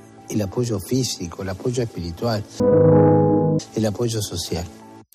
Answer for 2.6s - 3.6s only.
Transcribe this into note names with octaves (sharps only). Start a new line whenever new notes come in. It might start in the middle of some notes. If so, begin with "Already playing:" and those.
Already playing: G#2 B3 B4
D#3
G#3
B3
D#3